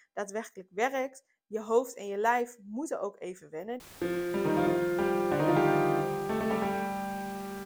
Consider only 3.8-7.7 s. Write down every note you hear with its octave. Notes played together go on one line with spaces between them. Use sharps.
F3
G3
D#3 D#4
F3 F4
F3 F4
G3 G4
D3 D4
D#3 D#4
F3 F4
G3 G4
A3 A4
A3 A4
G3 G4
G3 G4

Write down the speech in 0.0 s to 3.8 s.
daadwerkelijk werkt. Je hoofd en je lijf moeten ook even wennen.